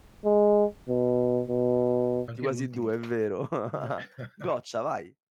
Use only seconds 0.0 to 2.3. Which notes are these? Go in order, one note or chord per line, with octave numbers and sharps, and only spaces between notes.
G#3
B2
B2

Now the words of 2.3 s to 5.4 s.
fatti anche quasi l'ultimo. 2, è vero. Goccia, vai.